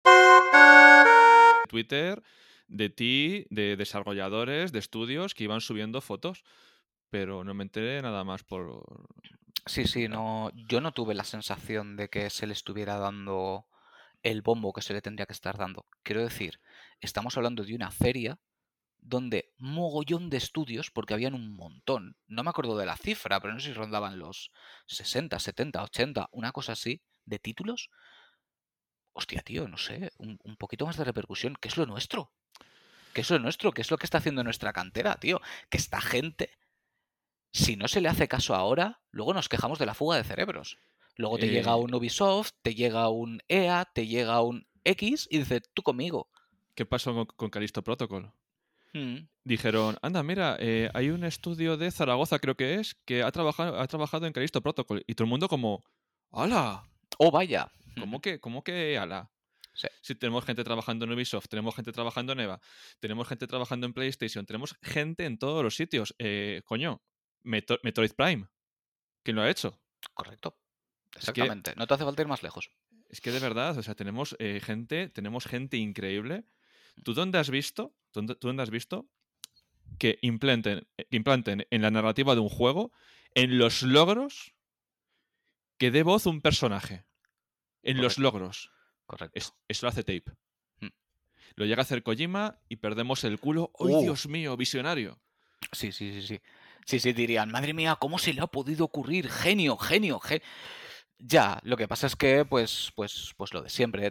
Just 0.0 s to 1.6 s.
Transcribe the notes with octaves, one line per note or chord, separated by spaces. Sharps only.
F#4 C5 C6
D4 C#5 F#5
A#4